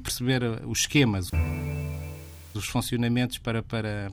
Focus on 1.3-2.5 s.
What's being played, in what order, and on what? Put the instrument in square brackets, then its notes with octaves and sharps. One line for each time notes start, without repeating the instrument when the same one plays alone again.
[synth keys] E2 D3 C#7 D7 E7